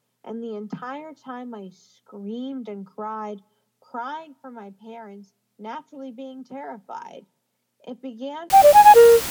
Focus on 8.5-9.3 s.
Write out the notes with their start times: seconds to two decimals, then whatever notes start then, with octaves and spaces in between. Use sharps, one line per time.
8.53 G5
8.63 D5
8.74 G#5
8.84 G#5
8.95 A#4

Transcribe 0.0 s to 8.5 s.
And the entire time I screamed and cried, crying for my parents, naturally being terrified. It began